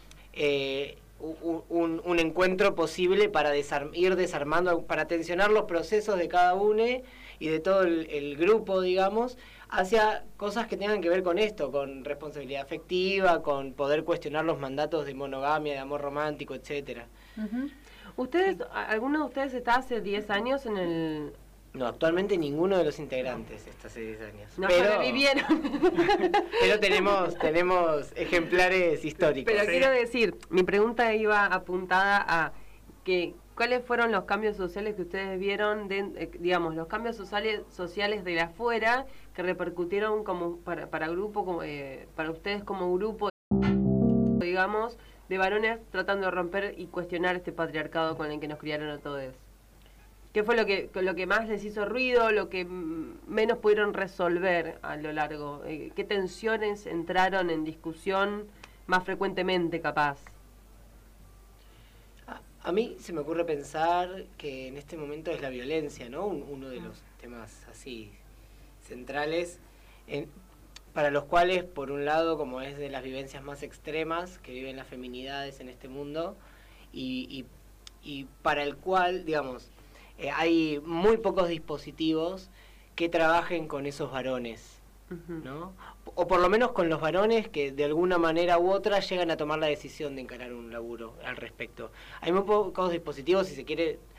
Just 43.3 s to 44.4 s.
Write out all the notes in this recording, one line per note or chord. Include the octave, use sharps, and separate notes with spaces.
C2
C2
C3
A#3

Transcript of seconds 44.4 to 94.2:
digamos, de varones tratando de romper y cuestionar este patriarcado con el que nos criaron a todos. ¿Qué fue lo que, lo que más les hizo ruido, lo que menos pudieron resolver a lo largo? Eh, ¿Qué tensiones entraron en discusión más frecuentemente, capaz? A, a mí se me ocurre pensar que en este momento es la violencia, ¿no? Un- uno de los temas así centrales, en- para los cuales, por un lado, como es de las vivencias más extremas que viven las feminidades en este mundo, y, y- y para el cual, digamos, eh, hay muy pocos dispositivos que trabajen con esos varones. ¿no? O por lo menos con los varones que de alguna manera u otra llegan a tomar la decisión de encarar un laburo al respecto. Hay muy pocos dispositivos, si se quiere,